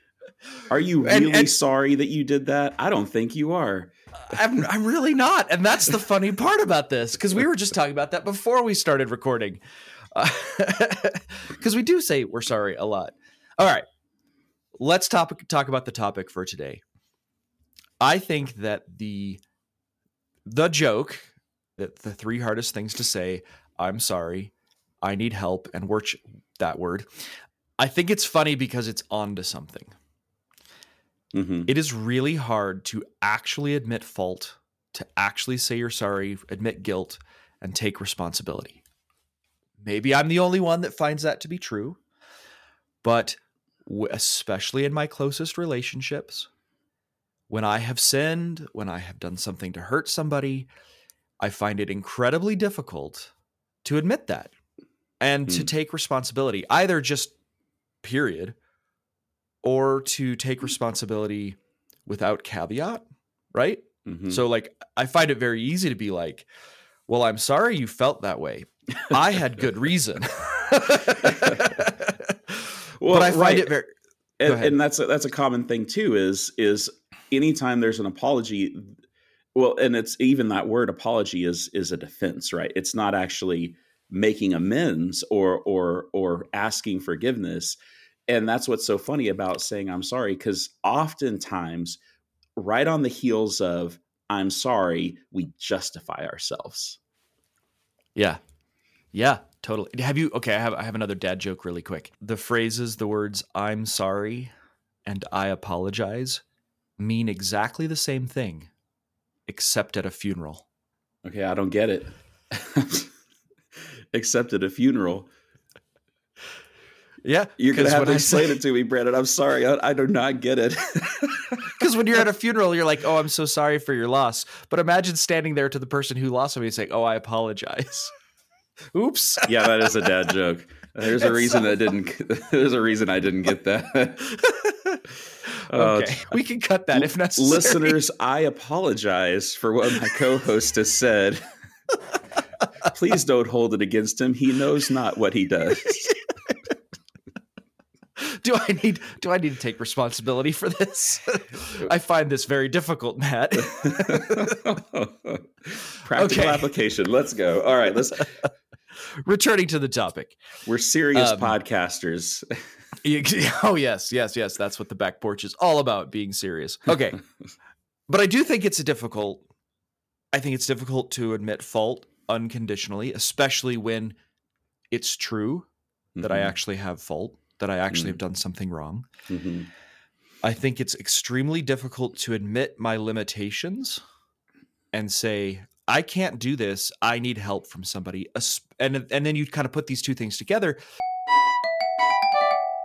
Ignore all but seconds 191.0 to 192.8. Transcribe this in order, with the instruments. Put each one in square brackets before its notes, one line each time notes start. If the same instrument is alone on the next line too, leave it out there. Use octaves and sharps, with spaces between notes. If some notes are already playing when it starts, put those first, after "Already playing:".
Already playing: [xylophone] F#5
[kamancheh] B5
[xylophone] E5
F#5
[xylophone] F#5 [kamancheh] B5
[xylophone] G5
G5
[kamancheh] D5 [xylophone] F#5
[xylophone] E5
F#5